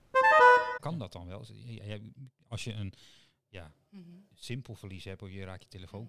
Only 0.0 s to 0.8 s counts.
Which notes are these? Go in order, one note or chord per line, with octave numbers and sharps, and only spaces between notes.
C5
A5
D#5
B4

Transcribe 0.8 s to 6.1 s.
kan dat dan wel? Als je een ja, Mhm. simpel verlies hebt, of je raakt je telefoon Mhm.